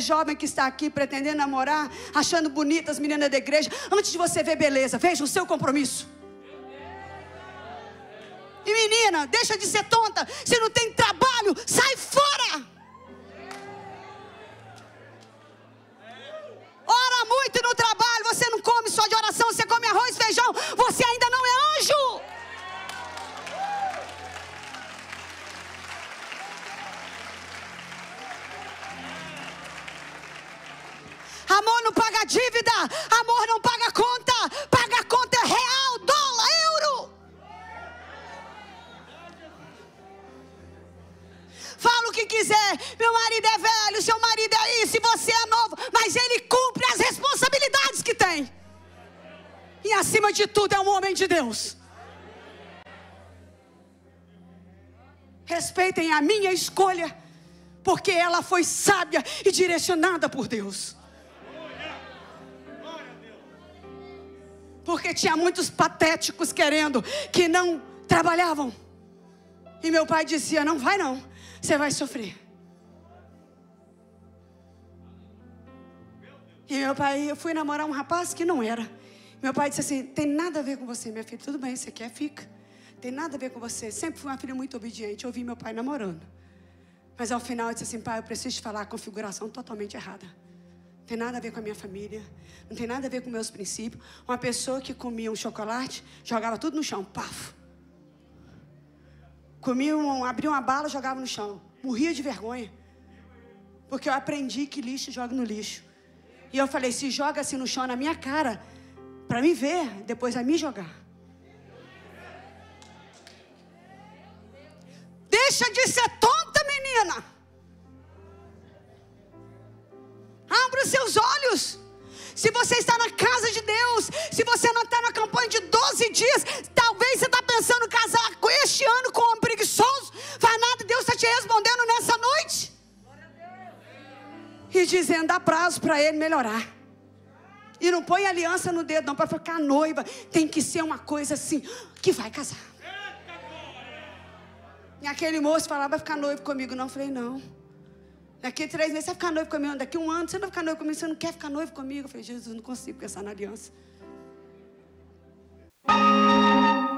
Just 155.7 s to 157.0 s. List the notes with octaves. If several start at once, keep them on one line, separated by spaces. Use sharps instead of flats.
G#3 C4 C#4 A#5 D#6